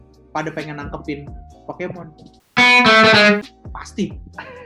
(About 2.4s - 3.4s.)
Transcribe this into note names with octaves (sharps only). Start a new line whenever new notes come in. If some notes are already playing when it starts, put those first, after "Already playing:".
B3
A3
A3
G#3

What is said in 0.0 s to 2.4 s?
pada pengen nangkepin Pokemon.